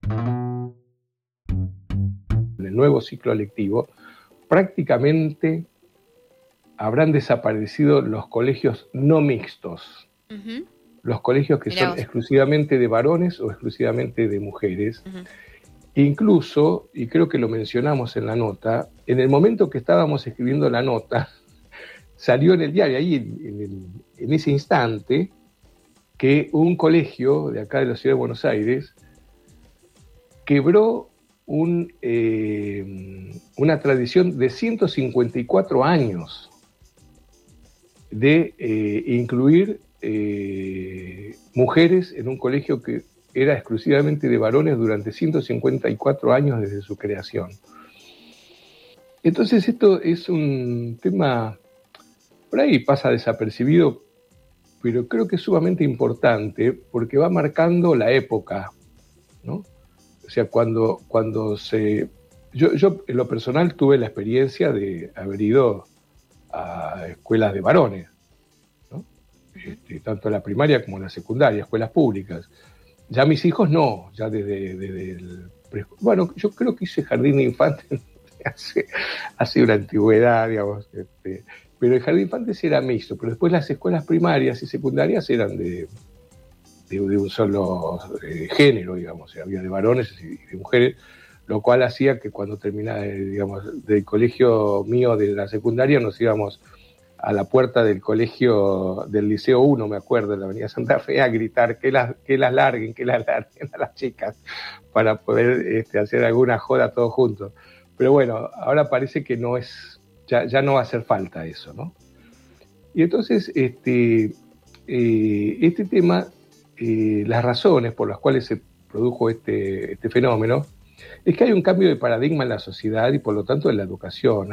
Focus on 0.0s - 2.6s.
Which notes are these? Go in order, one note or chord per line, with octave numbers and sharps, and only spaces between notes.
G#2
A2
A#2
B2
F#2
G2
A2